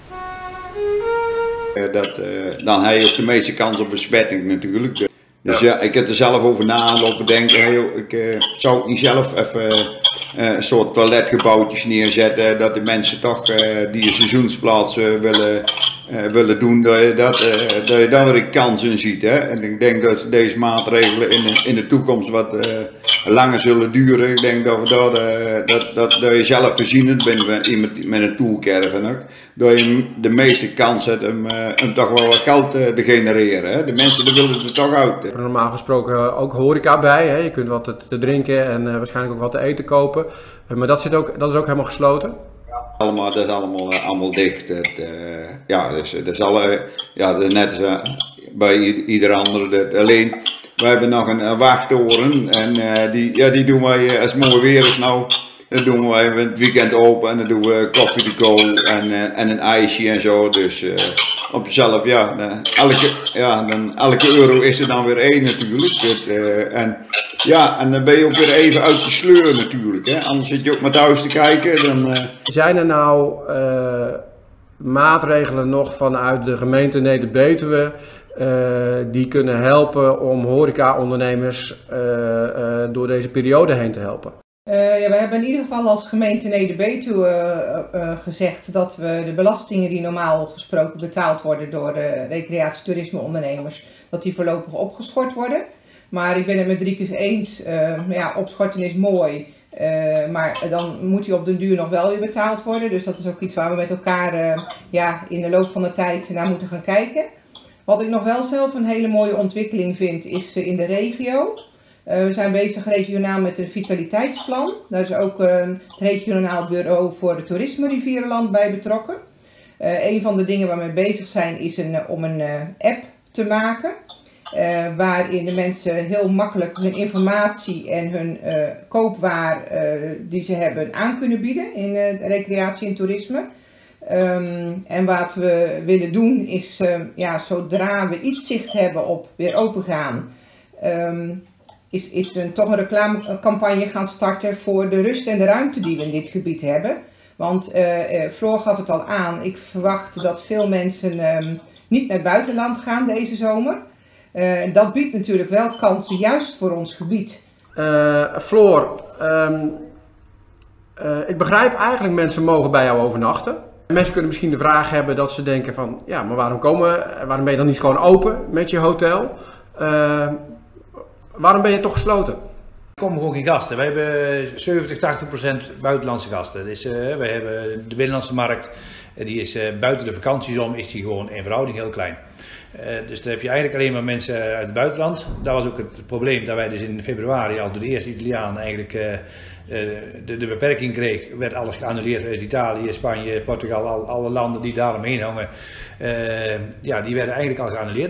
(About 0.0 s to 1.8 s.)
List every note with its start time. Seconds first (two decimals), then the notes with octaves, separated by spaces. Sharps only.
0.11 F#4
0.73 G#4
1.03 A#4
1.34 A#4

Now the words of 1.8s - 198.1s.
dat, dan heb je ook de meeste kans op besmetting natuurlijk. Dus ja, ik heb er zelf over nalopen denken. Hey, joh, ik zou het niet zelf even een soort toiletgebouwtjes neerzetten. Dat de mensen toch die een seizoensplaats willen, willen doen, dat je, dat, eh, dat je daar weer een kans in ziet. Hè? En ik denk dat deze maatregelen in de, in de toekomst wat eh, langer zullen duren. Ik denk dat, we eh, dat, dat, dat je zelf voorzienend bent met met een toolcaravan ook. Dat je de meeste kans hebt om, eh, om toch wel wat geld eh, te genereren. Hè? De mensen willen er toch uit. Normaal gesproken ook horeca bij. Hè? Je kunt wat te, drinken en eh, waarschijnlijk ook wat te eten kopen. Eh, maar dat, zit ook, dat is ook helemaal gesloten. Allemaal, dat is allemaal, eh, allemaal dicht. Eh, ja, dus, dat is alle, ja, net als eh, bij ieder andere. Dat, alleen, we hebben nog een, eh, wachttoren en eh, die, ja, die doen wij, eh, als het mooi weer is nou, dan doen wij het weekend open en dan doen we koffie to go en, eh, en een ijsje en zo. Dus eh, op jezelf, ja, elke, ja dan, elke euro is er dan weer één natuurlijk. Eh, en, ja, en dan ben je ook weer even uit de sleur natuurlijk. Hè? Anders zit je ook maar thuis te kijken. Dan, eh, Zijn er nou eh, maatregelen nog vanuit de gemeente Neder-Betuwe eh, die kunnen helpen om horecaondernemers eh, eh, door deze periode heen te helpen? Eh, ja, we hebben in ieder geval als gemeente Neder-Betuwe eh, eh, gezegd dat we de belastingen die normaal gesproken betaald worden door de recreatietoerismeondernemers, dat die voorlopig opgeschort worden. Maar ik ben het met Driekes eens, eh, ja, opschorten is mooi, eh, maar dan moet die op den duur nog wel weer betaald worden. Dus dat is ook iets waar we met elkaar eh, ja, in de loop van de tijd naar moeten gaan kijken. Wat ik nog wel zelf een hele mooie ontwikkeling vind, is in de regio. We zijn bezig regionaal met een vitaliteitsplan. Daar is ook het regionaal bureau voor het toerisme Rivierenland bij betrokken. Een van de dingen waar we mee bezig zijn is een, om een app te maken. Eh, waarin de mensen heel makkelijk hun informatie en hun eh, koopwaar eh, die ze hebben aan kunnen bieden in recreatie en toerisme. Ehm, en wat we willen doen is, eh, ja, zodra we iets zicht hebben op weer opengaan, ehm, is, is toch een reclamecampagne gaan starten voor de rust en de ruimte die we in dit gebied hebben. Want Floor gaf het al aan, ik verwacht dat veel mensen ehm, niet naar buitenland gaan deze zomer. Eh, dat biedt natuurlijk wel kansen, juist voor ons gebied. Eh, Floor, ehm, eh, ik begrijp eigenlijk mensen mogen bij jou overnachten. Mensen kunnen misschien de vraag hebben dat ze denken van, ja, maar waarom komen, waarom ben je dan niet gewoon open met je hotel? Waarom ben je toch gesloten? Er komen gewoon geen gasten. Wij hebben 70, 80 procent buitenlandse gasten. Dus, eh, wij hebben de binnenlandse markt, die is eh, buiten de vakanties om, is die gewoon in verhouding heel klein. Eh, dus dan heb je eigenlijk alleen maar mensen uit het buitenland. Dat was ook het probleem dat wij dus in februari al door de eerste Italiaan eigenlijk eh, eh, de, de beperking kreeg. Werd alles geannuleerd uit Italië, Spanje, Portugal, al, alle landen die daaromheen hangen. Ja, die werden eigenlijk al geannuleerd.